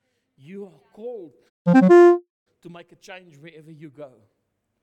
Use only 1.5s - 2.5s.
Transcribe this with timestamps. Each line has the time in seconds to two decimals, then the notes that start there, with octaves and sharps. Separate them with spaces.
1.67 F3
1.74 C4
1.82 F#3
1.89 F4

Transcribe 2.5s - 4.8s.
to make a change wherever you go.